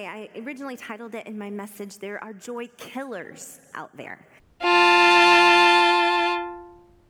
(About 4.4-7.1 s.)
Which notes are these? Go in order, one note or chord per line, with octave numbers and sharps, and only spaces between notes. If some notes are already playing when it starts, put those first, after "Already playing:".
F4 A5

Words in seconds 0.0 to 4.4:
I originally titled it in my message, There Are Joy Killers Out There,